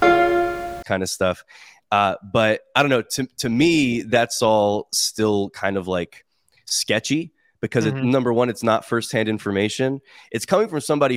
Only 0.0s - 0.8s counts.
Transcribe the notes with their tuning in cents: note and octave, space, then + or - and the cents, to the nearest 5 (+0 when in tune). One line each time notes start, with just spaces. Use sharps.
F4 +0 C#5 +35 F5 -10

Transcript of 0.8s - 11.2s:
kind of stuff. Uh, but I don't know. To to me, that's all still kind of like sketchy because mm-hmm. it, number one, it's not firsthand information. It's coming from somebody